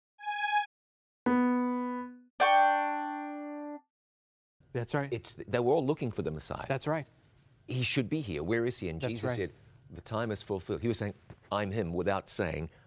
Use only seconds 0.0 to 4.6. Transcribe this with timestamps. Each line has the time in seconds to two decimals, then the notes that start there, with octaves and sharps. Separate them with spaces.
0.18 G#5
1.26 B3
2.40 D4 G5 C#6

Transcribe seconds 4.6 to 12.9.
That's right. It's, they were all looking for the Messiah. That's right. he should be here. Where is he? And That's Jesus right. said, The time is fulfilled. He was saying, I'm him, without saying,